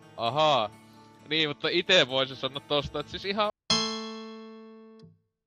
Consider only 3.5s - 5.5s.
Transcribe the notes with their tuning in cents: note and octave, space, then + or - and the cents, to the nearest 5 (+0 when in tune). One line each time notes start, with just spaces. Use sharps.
A3 +10 G#5 +0 C6 +0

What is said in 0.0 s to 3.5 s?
ahaa, niin, mutta itse voisin sanoa tosta, että siis ihan